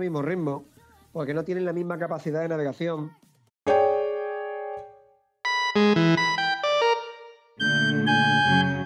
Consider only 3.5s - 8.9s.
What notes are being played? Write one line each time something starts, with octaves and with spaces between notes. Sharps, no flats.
G#4 C#5 D5 G5
B5
G#3
E3
B5
G5
D5
A#4
A#2 D3 A3 G6
G#5 G6
F#2 C#3 F#3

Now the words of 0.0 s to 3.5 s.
mismo ritmo, porque no tienen la misma capacidad de navegación,